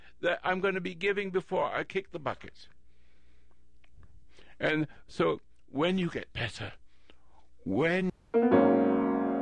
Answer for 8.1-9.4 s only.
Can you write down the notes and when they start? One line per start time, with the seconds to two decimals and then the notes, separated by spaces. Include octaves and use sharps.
8.34 A#3
8.42 B3
8.51 G#1 G#2 F#3 A#3 C#4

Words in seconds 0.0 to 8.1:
that I'm going to be giving before I kick the bucket. And so when you get better, when